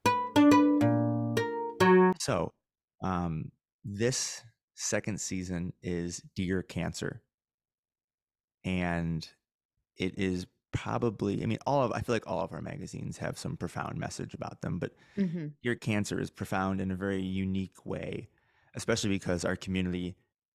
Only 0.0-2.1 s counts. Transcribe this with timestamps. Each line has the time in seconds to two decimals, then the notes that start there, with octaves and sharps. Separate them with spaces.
0.06 B4
0.36 D4
0.51 B4
0.81 A#2
1.37 A#4
1.80 F#3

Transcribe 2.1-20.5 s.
So, um, this second season is Dear Cancer. And it is probably, I mean, all of, I feel like all of our magazines have some profound message about them, but mm-hmm. Dear Cancer is profound in a very unique way, especially because our community